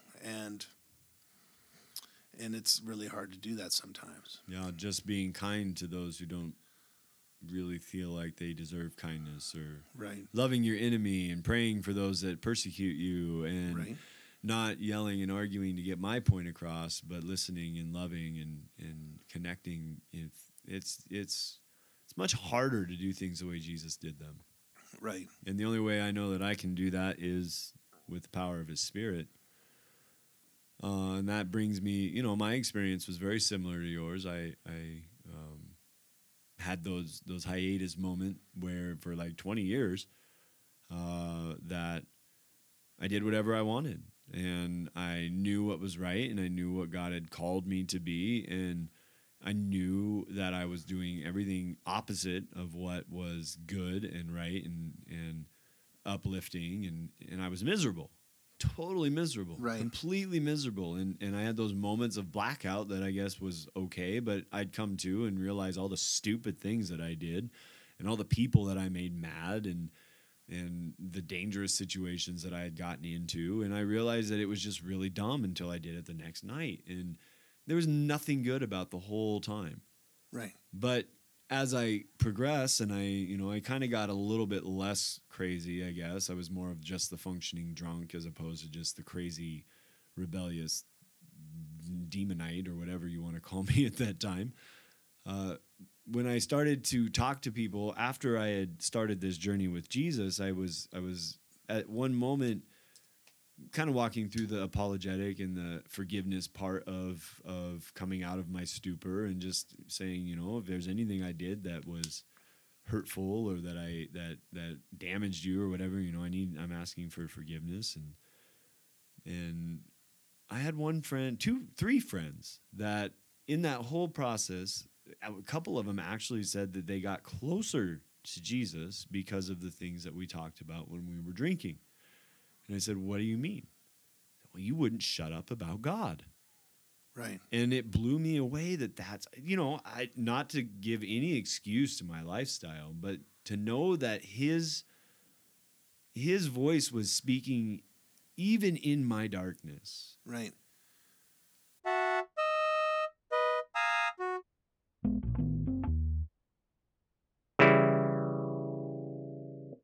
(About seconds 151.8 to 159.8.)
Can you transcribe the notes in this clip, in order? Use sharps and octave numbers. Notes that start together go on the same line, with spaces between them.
F#4 E5 F#5 A5
D#5 E6
B4 D#5
F5 G#5 A#5 D#6 E6
F#4
A#1 G#3 B3
A#1 A#2
A1 D#3 B3
F#1 C4
D#2
C#3 E3 G3 E4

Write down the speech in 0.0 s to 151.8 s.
and and it's really hard to do that sometimes yeah, just being kind to those who don't really feel like they deserve kindness or right loving your enemy and praying for those that persecute you and right not yelling and arguing to get my point across, but listening and loving and, and connecting. It's it's it's much harder to do things the way Jesus did them. right And the only way I know that I can do that is with the power of His Spirit. Uh, and that brings me, you know, my experience was very similar to yours. I, I um, had those those hiatus moment where for like 20 years uh, that I did whatever I wanted, and I knew what was right, and I knew what God had called me to be, and I knew that I was doing everything opposite of what was good and right and and uplifting, and and I was miserable, totally miserable, Right. completely miserable, and and I had those moments of blackout that I guess was okay, but I'd come to and realize all the stupid things that I did, and all the people that I made mad, and and the dangerous situations that I had gotten into. And I realized that it was just really dumb until I did it the next night. And there was nothing good about the whole time. right But as I progressed and I, you know, I kind of got a little bit less crazy, I guess. I was more of just the functioning drunk as opposed to just the crazy, rebellious demonite or whatever you want to call me at that time. Uh, when I started to talk to people after I had started this journey with Jesus, I was I was at one moment kind of walking through the apologetic and the forgiveness part of of coming out of my stupor and just saying, you know, if there's anything I did that was hurtful or that I that that damaged you or whatever, you know, I need I'm asking for forgiveness and and I had one friend, two, three friends that in that whole process, a couple of them actually said that they got closer to Jesus because of the things that we talked about when we were drinking. And I said, What do you mean? Well, you wouldn't shut up about God. right And it blew me away that that's, you know, I, not to give any excuse to my lifestyle, but to know that his, his voice was speaking even in my darkness. Right.